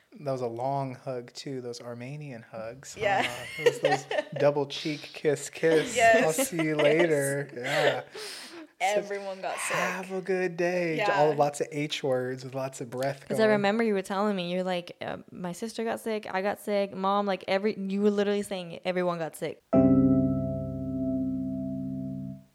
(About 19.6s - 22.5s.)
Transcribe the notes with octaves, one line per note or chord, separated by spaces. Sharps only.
C#2 G2 C#3 G3 C4 E5